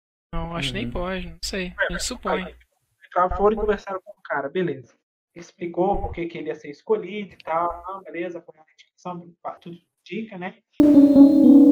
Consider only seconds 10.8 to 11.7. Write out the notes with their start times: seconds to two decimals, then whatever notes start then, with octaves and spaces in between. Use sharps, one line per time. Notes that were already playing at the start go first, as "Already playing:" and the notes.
Already playing: D4 D#4
10.94 C#4
11.16 C#4
11.44 B3